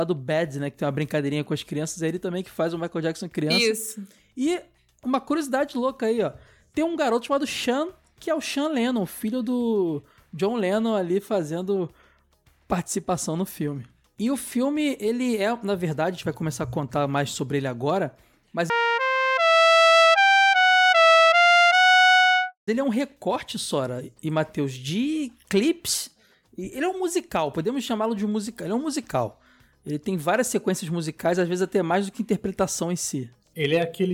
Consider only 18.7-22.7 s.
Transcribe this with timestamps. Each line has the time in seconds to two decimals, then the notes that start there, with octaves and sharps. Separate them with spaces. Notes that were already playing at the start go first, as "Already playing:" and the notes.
Already playing: A#4
18.99 C5
19.38 E5
20.16 G5
20.54 F#5
20.94 E5
21.33 F5
21.72 F#5